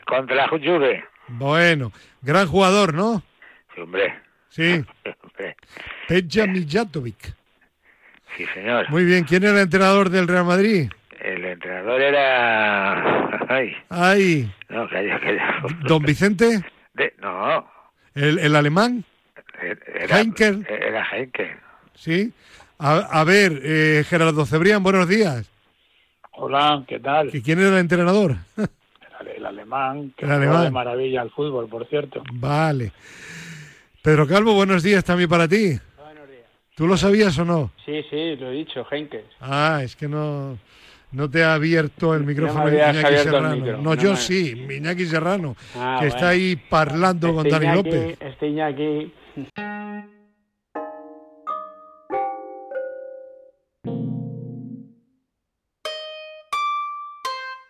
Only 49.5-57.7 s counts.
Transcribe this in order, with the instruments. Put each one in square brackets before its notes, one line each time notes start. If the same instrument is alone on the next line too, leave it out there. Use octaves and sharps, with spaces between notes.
[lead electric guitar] G#3
[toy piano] D4 D#4 A#4 D#5 F5 C6
D#5 D6 D#6
D#4 E4 F#4 G#4 C5 G5
C5 C#5
[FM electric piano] B2 D#3 F3 A3 A#3 C4
[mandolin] D#5
D6
C5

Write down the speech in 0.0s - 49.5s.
contra la Juve. Bueno, gran jugador, ¿no? Sí, hombre. Sí. Peja Mijatovic. Sí, señor. Muy bien, ¿quién era el entrenador del Real Madrid? El entrenador era... Ay, Ay, no, calla, calla. don Vicente, De- No, el, el alemán, era... Heinkel. Era Heinkel. ¿sí? A, a ver, eh, Gerardo Cebrián, buenos días. Hola, ¿qué tal? ¿Y quién era el entrenador? El alemán, que El alemán. de maravilla al fútbol, por cierto. Vale. Pedro Calvo, buenos días también para ti. ¿Tú lo sabías o no? Sí, sí, lo he dicho, Henkes. Ah, es que no, no te ha abierto el micrófono habías Iñaki Serrano. micro, no, no yo me- sí, Iñaki Serrano, Ah, que está ahí parlando con Este Dani Iñaki- López. Este Iñaki...